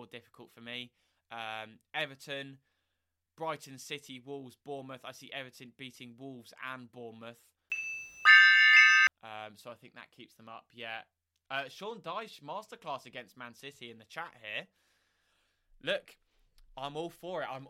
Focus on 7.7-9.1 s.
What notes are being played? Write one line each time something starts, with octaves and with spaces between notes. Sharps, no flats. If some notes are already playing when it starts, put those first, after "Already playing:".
E7
D#6 G6 A6 C7 C#7 F7
C7 C#7 E7